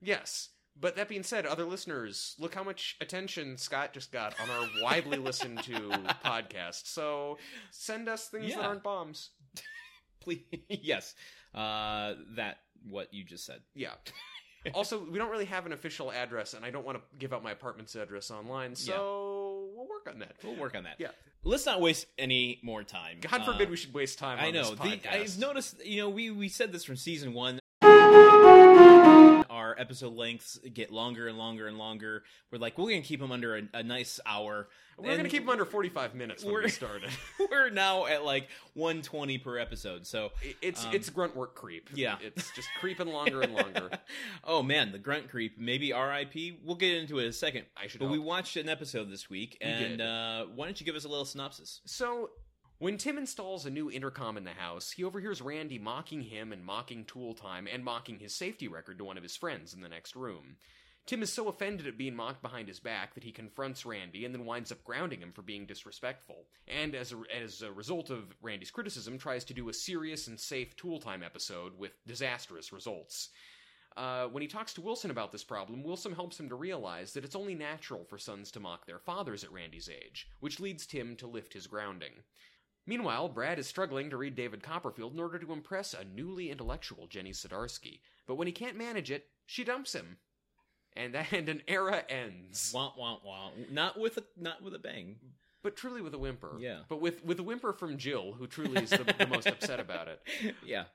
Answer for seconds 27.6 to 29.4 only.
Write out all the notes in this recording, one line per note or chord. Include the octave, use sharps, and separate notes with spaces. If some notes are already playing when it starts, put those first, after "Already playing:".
G#4
G#4
F#4
F4
D#4